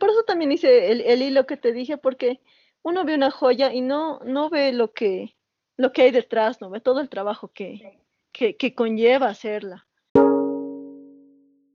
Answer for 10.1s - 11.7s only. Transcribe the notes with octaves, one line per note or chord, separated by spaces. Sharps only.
C#4 G#4 A#4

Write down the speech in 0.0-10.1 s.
Por eso también hice el, el, hilo que te dije, porque uno ve una joya y no, no ve lo que, lo que hay detrás, no ve todo el trabajo que, que, que conlleva hacerla.